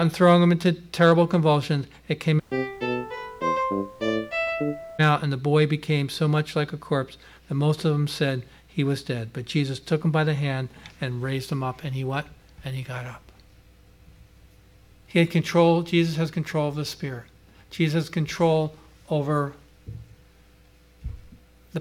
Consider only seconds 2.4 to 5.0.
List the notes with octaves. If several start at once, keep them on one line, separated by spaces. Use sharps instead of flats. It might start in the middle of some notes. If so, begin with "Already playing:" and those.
C3 G4
B2 A4
B4
E2 C5
G2
A2 D5
E5
D3